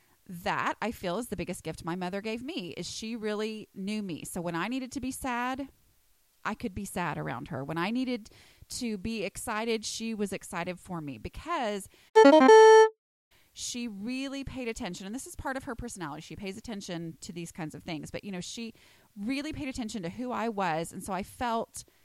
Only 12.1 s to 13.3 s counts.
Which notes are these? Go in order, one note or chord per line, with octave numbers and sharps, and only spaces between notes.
A4
C#4
D#4
C4
A4